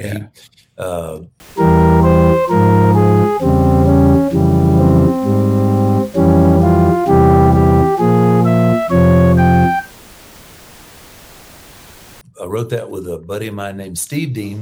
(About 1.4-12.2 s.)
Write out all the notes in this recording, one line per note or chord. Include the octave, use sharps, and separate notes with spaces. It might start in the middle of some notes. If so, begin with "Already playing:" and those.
E2 E3 G3 A#4
C5
G#2 F3 A#4
G#4
E2 C#3 G3 C4
C#4
F2 C#3 E3 G3
C4
G#2 G3
F2 E3 G3 C#4
F4
E2 C3 E3 G3 G4
G4
A#2 F3 G#4
E5
F2 C3 F3 C#5
G5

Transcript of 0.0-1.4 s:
Yeah. He, uh,